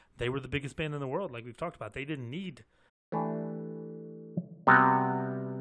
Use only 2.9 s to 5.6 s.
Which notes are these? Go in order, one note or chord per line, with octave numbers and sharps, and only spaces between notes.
E3 A3 D4 G4
C3 G3 B3 F#4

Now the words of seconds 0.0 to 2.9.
they were the biggest band in the world like we've talked about. They didn't need